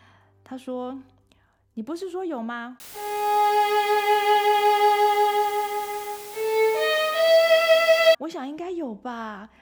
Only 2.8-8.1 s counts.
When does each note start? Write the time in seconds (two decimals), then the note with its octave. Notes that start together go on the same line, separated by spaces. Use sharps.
2.99 G#4
6.35 A4
6.77 D#5
7.18 E5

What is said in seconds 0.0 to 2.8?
他说。”你不是说有吗？